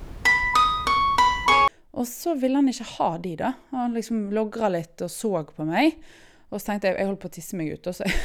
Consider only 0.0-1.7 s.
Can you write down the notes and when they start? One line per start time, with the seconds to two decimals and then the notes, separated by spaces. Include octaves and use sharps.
0.25 B5
0.55 D#6
0.87 C#6
1.18 B5
1.48 G#4 C#5 C#6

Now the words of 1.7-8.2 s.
Og så ville han ikke ha de, da. Han liksom logra litt og så på meg. Og så tenkte jeg jeg holdt på å tisse meg ut, og så